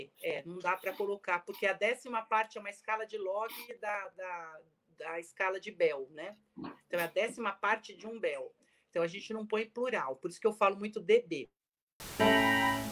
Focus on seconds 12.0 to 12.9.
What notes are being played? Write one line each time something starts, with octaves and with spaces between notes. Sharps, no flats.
A2 A3 C#4 A4 E5 G5 A#5 B5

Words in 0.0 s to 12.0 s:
É, não dá para colocar, porque a décima parte é uma escala de log da, da, da escala de Bell, né? Então, é a décima parte de um Bell. Então, a gente não põe plural, por isso que eu falo muito dB.